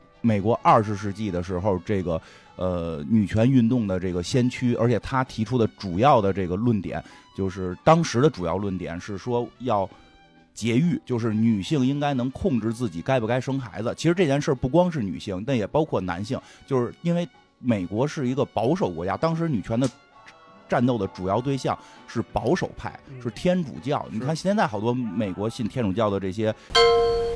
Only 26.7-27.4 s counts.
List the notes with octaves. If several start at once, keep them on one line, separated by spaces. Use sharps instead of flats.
A#4 F5 C6 E6 G6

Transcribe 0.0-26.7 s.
美国二十世纪的时候这个呃女权运动的这个先驱，而且她提出的主要的这个论点，就是当时的主要论点是说要。节育就是女性应该能控制自己该不该生孩子。其实这件事不光是女性，但也包括男性。就是因为美国是一个保守国家，当时女权的战斗的主要对象是保守派，是天主教。你看现在好多美国信天主教的这些